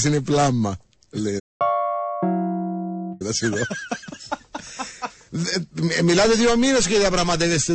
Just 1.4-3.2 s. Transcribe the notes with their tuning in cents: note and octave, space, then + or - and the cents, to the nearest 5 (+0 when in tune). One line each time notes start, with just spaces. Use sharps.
D5 +5 F5 -10 C#6 +0
F#3 +0 E4 +0 F5 +0